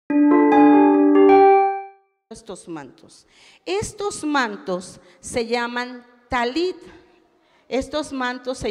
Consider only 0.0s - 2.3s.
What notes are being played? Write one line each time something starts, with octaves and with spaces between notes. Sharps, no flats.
D4
F4 A4
D4 G#5
G4
D4
G4
G5